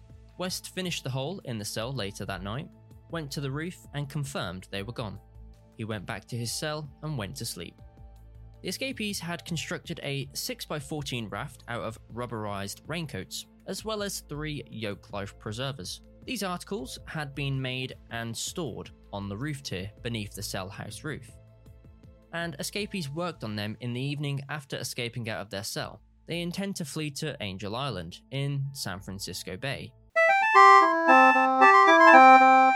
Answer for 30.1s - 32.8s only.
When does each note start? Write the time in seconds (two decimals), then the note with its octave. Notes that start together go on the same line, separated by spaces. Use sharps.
30.16 E5
30.29 G5
30.42 A5
30.55 G4 C6
30.81 E4
31.08 C4 A5
31.34 C4
31.61 G4 A5
31.74 C6
31.87 E4 D6
32.00 C6
32.07 A5
32.13 C4 G5
32.40 C4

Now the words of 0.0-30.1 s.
West finished the hole in the cell later that night, went to the roof and confirmed they were gone. He went back to his cell and went to sleep. The escapees had constructed a 6x14 raft out of rubberized raincoats as well as three yoke life preservers. These articles had been made and stored on the roof tier beneath the cell house roof. And escapees worked on them in the evening after escaping out of their cell. They intend to flee to Angel Island in San Francisco Bay,